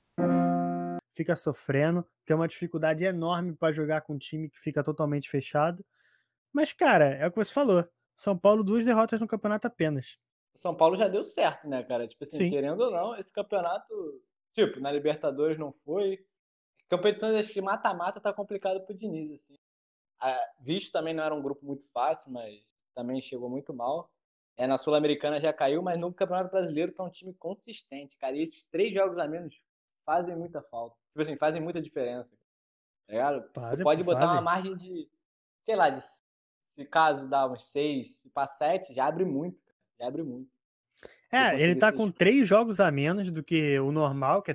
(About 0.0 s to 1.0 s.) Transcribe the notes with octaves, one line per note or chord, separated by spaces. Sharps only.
F3 C4 F4